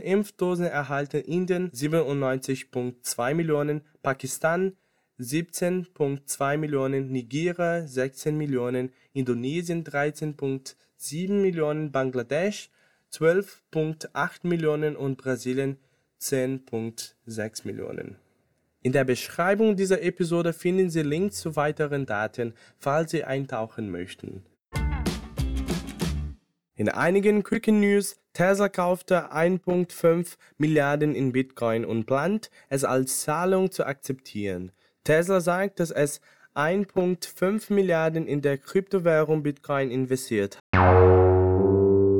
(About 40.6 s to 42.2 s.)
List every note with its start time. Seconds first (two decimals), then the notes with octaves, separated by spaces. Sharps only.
40.73 F#2
41.57 G2